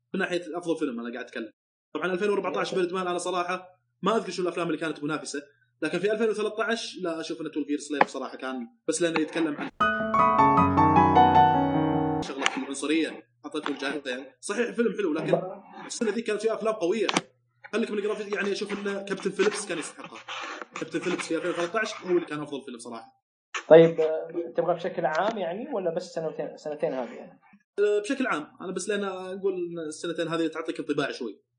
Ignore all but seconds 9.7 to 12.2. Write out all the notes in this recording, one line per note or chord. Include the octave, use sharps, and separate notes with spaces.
A3 D#6 F#6
A3
C#6
A3 B5 D#6
C#3 A5 C#6
F#2 B5 D#6
D#3 A5 C#6
F#3 G#5 B5
B3 F#5 A5
D#3 F#5 A5
C#4
D#3
D#3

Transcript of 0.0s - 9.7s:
من ناحية أفضل فيلم أنا قاعد أتكلم. طبعا 2014 بيردمان أنا صراحة ما أذكر شو الأفلام اللي كانت منافسة لكن في 2013 لا أشوف ان 12 يير سليف صراحة كان بس لأنه يتكلم عن